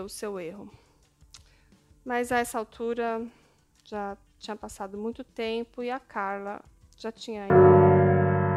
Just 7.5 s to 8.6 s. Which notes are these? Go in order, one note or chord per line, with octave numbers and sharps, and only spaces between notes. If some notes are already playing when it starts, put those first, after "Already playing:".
Already playing: G2 D3 F#3 A#3